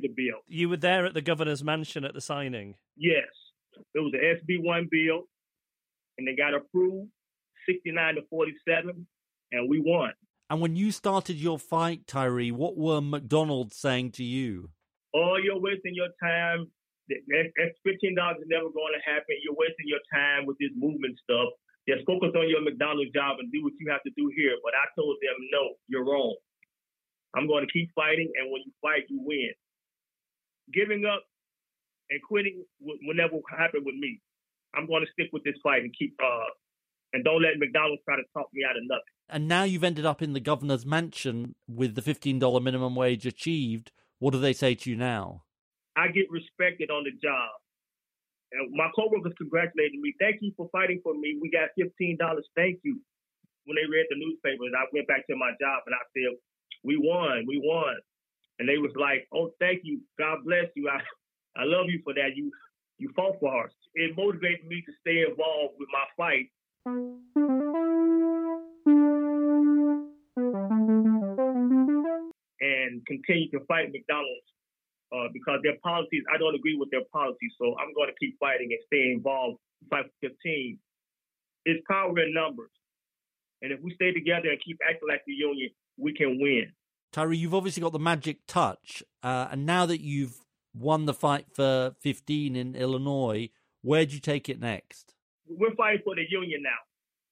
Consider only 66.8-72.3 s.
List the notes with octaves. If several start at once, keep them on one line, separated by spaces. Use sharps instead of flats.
B3
D4
C4
D4
E4
D4
B3
G3
A3
A3
A3
G3
C4
B3
C4
D4
E4